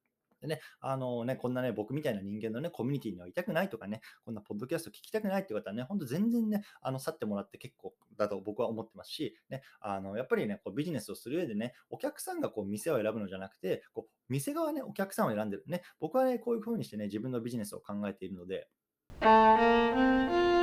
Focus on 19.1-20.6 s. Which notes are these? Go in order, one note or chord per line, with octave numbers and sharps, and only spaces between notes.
A3
A#3
C4
F4